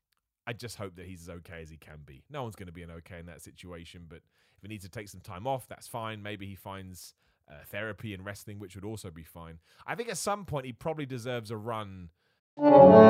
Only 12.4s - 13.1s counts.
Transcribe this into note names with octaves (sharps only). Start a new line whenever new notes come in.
D3 D4
C#3 C#4
F#2 F#3
A2 A3